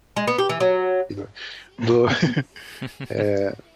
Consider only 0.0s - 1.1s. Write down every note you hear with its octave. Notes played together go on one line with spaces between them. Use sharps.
G#3
B3
G4
E3
F#3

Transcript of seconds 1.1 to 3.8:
aí do. do é,